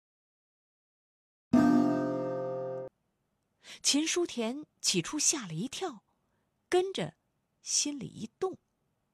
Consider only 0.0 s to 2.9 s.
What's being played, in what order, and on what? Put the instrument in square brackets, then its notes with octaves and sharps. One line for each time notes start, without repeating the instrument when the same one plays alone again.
[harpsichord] C3 F3 D#4 [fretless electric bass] B3 D4